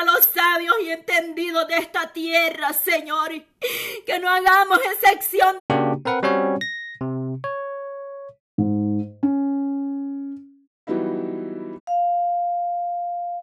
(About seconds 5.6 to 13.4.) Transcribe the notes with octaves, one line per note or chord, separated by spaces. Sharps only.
C#3 A#3 D4 F#4 G4
C4 A#4 B4 F#5
G3 C4 C#4 F#4 C#5
A#6
C3
C#5
G#2
C#4
E3 F#3 G3 B3 D#4 E4
F5